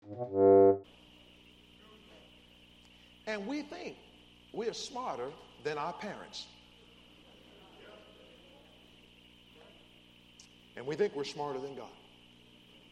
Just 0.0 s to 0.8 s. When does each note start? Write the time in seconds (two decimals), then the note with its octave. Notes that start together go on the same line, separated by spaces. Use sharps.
0.05 G#2
0.15 B2
0.26 G2